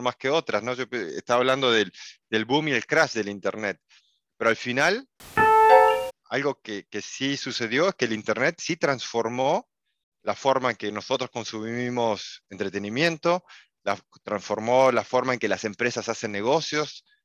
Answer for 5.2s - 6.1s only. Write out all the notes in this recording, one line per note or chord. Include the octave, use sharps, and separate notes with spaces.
A4
C5 F#5 A#5
D7 F7